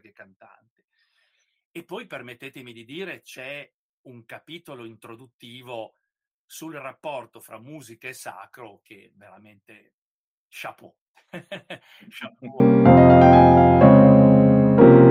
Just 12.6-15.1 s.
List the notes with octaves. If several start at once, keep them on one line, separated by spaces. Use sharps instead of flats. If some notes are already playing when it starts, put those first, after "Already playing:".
Already playing: C3 G3 A#3 C#4
F2 C3 F3 C4 F5
D#5
F5
G5
G#5
F5
C#3 G#3 C4 C#5
C3 F3 A#3 C#4 A#4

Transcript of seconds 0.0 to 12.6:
che cantante. E poi permettetemi di dire, c'è un capitolo introduttivo sul rapporto fra musica e sacro che veramente chapeau, chapeau